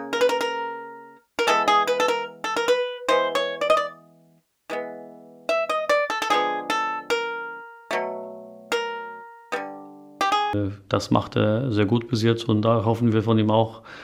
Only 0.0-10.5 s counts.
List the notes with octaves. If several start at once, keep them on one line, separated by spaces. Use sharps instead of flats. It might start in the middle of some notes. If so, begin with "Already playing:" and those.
Already playing: C#3 A#3
A#4
B4
A#4
A#4
A#4
E3 G#3 B3 A4
G#4
B4
A4
A#4
A4
A#4
B4
E3 G#3 B3 C5
C#5
D5
D#5
D5
E3 G#3 B3
E5
D#5
D5
A4
A4
D3 F3 G#3 B3 G#4
A4
A#4
B2 F#3 A3
A#4
D3 G3 B3
G4
G#4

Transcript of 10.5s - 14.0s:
das macht er sehr gut bis jetzt und da hoffen wir von ihm auch